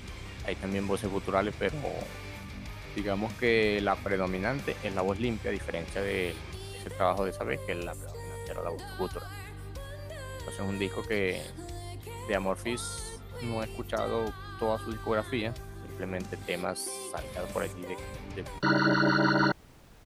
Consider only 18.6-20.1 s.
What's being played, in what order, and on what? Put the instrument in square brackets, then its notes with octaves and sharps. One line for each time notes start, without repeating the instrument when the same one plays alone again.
[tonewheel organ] C#3 G3 D#4 E4 F6 F#6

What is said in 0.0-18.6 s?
hay también voces culturales, pero digamos que la predominante es la voz limpia, a diferencia de ese trabajo de saber que la predominante era la voz cultural es un disco que de Amorphis no he escuchado toda su discografía, simplemente temas saltados por aquí de,